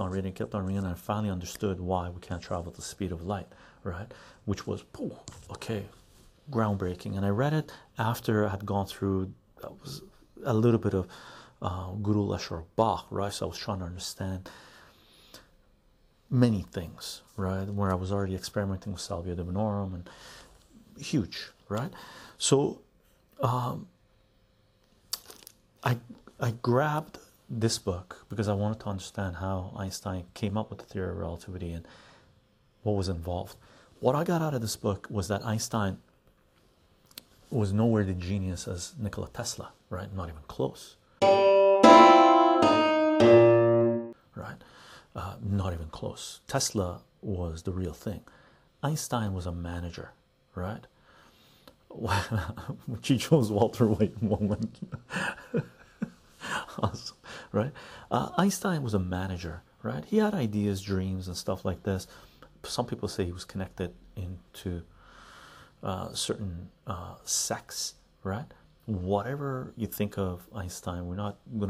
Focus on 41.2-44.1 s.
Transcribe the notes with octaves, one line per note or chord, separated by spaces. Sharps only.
G3
C4 E4 F4
D#4
A#2